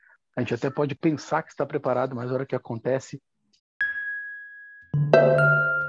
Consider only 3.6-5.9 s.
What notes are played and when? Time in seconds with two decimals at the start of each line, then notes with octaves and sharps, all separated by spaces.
3.81 G#6
4.94 D3
5.13 C5 E5
5.38 F6